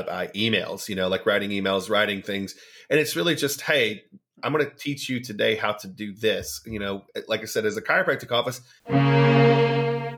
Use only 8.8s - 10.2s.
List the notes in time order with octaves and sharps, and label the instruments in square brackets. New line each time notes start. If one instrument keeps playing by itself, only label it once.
[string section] C#3 [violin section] A#3